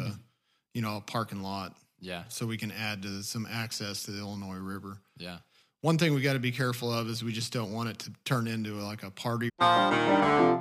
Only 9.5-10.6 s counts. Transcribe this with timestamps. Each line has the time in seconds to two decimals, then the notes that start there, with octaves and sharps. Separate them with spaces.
9.61 A#2 F3
9.76 G3 D4 G4
9.91 A#2 D#3
10.07 G3 D4 G4
10.22 D2 D3
10.37 C3 F3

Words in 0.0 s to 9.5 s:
mm. you know a parking lot, yeah. so we can add to some access to the Illinois River. Yeah. One thing we got to be careful of is we just don't want it to turn into like a party